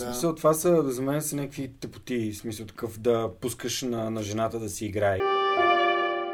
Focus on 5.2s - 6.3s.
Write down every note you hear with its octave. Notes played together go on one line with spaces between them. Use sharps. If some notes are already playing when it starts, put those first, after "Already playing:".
Already playing: G4 D5
F4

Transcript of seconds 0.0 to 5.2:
смисъл, това са, за мен са някакви тъпоти. В смисъл такъв да пускаш на, на жената да си играе.